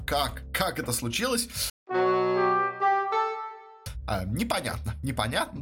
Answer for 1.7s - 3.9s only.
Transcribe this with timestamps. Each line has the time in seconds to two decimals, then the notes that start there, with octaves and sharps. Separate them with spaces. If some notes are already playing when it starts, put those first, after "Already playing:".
1.90 B2 F#3 F#4
2.36 G4
2.81 G4
3.13 A4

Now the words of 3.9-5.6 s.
Э, непонятно. Непонятно.